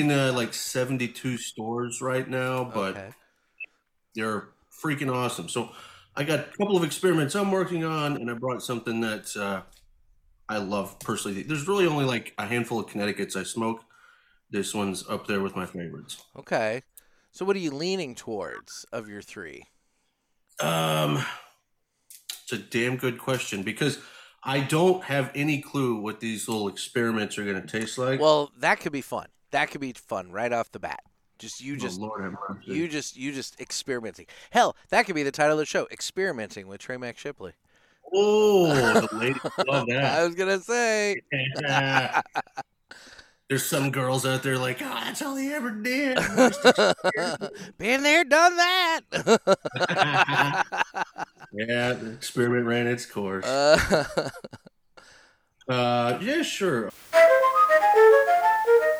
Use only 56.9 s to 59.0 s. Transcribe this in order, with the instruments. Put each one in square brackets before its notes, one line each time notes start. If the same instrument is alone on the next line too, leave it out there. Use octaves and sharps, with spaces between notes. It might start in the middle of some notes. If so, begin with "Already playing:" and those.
[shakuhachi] E5
C5
C6
D#6
D#5
G#5
A4
C#5
F5
A5
A#4
D#5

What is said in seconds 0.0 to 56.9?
in uh, like 72 stores right now, but okay. they're freaking awesome. So I got a couple of experiments I'm working on, and I brought something that uh, I love personally. There's really only like a handful of Connecticut's I smoke. This one's up there with my favorites. Okay. So what are you leaning towards of your three? Um, it's a damn good question because I don't have any clue what these little experiments are going to taste like. Well, that could be fun. That could be fun right off the bat. Just you Oh, just Lord you just you just experimenting. Hell, that could be the title of the show, experimenting with Trey Mac Shipley. oh, the ladies love I was gonna say There's some girls out there like, oh, that's all he ever did. been there, done that. yeah, the experiment ran its course. uh, Uh, yeah, sure.